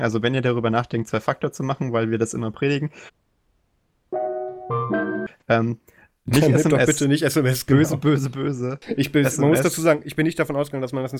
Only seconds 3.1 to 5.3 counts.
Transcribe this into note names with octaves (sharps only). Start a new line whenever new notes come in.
F#4 D#5 F#5
B2 A#4 C6 D6
G#3 D#4 F#4 E5 G6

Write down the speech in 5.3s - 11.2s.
ähm, nicht Dann SMS. doch bitte nicht SMS. Genau. Böse, böse, böse. Ich bin, man muss dazu sagen, ich bin nicht davon ausgegangen, dass man das in